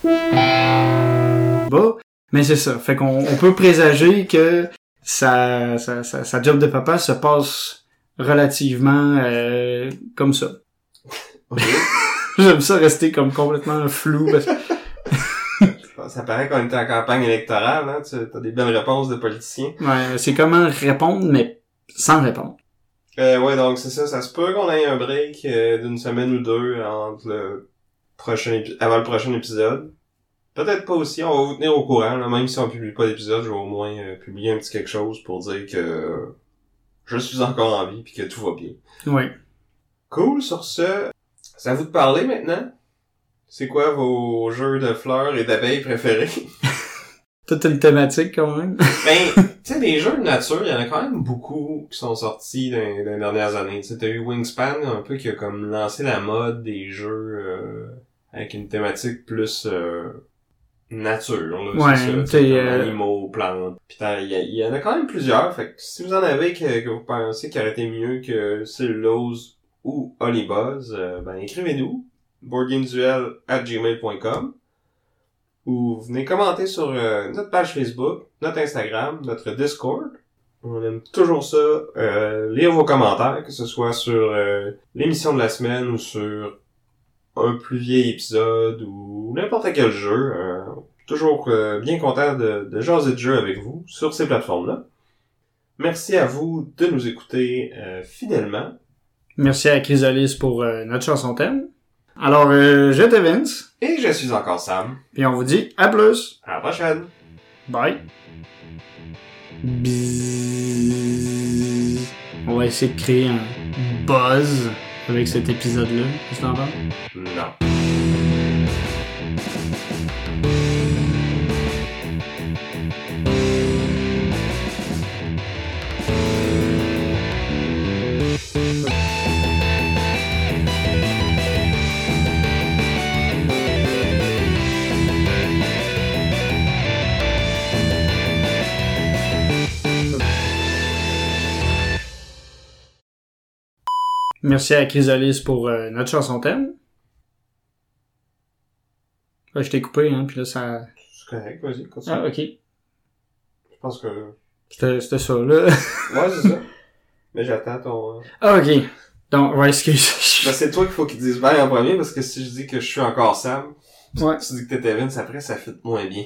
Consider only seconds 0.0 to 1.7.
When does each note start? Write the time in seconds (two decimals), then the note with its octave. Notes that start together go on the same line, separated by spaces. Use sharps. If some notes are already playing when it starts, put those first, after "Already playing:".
0.04 E4
0.33 B2 G5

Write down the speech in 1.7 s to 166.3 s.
bas, mais c'est ça. Fait qu'on on peut présager que sa, sa, sa, sa job de papa se passe relativement euh, comme ça. J'aime ça rester comme complètement flou. Parce... que- Ça paraît qu'on était en campagne électorale, hein. Tu as des belles réponses de politiciens. Ouais, c'est comment répondre, mais sans répondre. Euh, ouais, donc c'est ça. Ça se peut qu'on ait un break euh, d'une semaine ou deux entre le prochain avant le prochain épisode. Peut-être pas aussi. On va vous tenir au courant. Là. Même si on publie pas d'épisode, je vais au moins euh, publier un petit quelque chose pour dire que je suis encore en vie puis que tout va bien. Ouais. Cool. Sur ce, c'est à vous de parler maintenant? C'est quoi vos jeux de fleurs et d'abeilles préférés? Toute une thématique quand même. Ben, tu sais, des jeux de nature, il y en a quand même beaucoup qui sont sortis dans, dans les dernières années. Tu sais, t'as eu Wingspan, un peu, qui a comme lancé la mode des jeux euh, avec une thématique plus euh, nature. Là, Ouais, ça, euh, animaux, plantes. Puis y, il y en a quand même plusieurs. Fait que si vous en avez que, que vous pensez qu'il aurait été mieux que Cellulose ou Holybuzz, euh, ben écrivez-nous boardgameduel at gmail.com ou venez commenter sur euh, notre page Facebook, notre Instagram, notre Discord. On aime toujours ça, euh, lire vos commentaires, que ce soit sur euh, l'émission de la semaine ou sur un plus vieil épisode ou n'importe quel jeu. Euh, toujours bien content de, de jaser de jeu avec vous sur ces plateformes-là. Merci à vous de nous écouter fidèlement. Merci à Chrysalis pour euh, notre chanson thème. Alors, euh, j'étais Vince, Et je suis encore Sam. puis on vous dit à plus. À la prochaine! Bye. Bzzz. On va essayer de créer un buzz avec cet épisode-là. Penses? Non. Merci à Chrysalis pour euh, notre chanson thème. Là, je t'ai coupé, hein, puis là, ça... C'est correct, vas-y, continue. Ah, ok. Je pense que... C'était c'était ça, là. Ouais, c'est ça. Mais j'attends ton... euh, ah, ok. Donc, ouais, excuse. Ben, c'est toi qu'il faut qu'il dise bye en premier, parce que si je dis que je suis encore Sam, Ouais. tu dis que t'étais Vince après, ça fit moins bien.